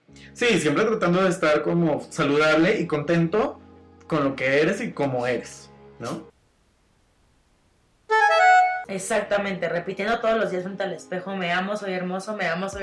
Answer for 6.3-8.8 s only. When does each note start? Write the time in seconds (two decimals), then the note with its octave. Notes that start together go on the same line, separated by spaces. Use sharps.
8.11 A4
8.20 G#5
8.30 E5
8.39 F#5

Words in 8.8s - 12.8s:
Exactamente, repitiendo todos los días frente al espejo, me amo, soy hermoso, me amo, soy